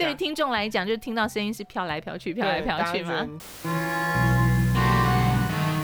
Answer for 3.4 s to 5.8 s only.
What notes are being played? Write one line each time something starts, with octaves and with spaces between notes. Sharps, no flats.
E3 C#4 F4
B1
G3 A#3 F#4 A4 C6
D2 G2 F#5
D#3 A3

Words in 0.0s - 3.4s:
对于听众来讲，就听到声音是飘来飘去，飘来飘去吗？